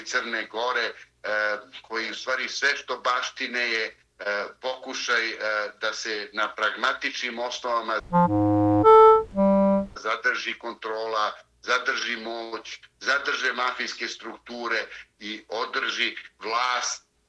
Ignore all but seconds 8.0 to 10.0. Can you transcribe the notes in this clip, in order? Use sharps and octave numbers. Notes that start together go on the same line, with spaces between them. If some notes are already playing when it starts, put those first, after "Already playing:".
F3
G#2
A4
G3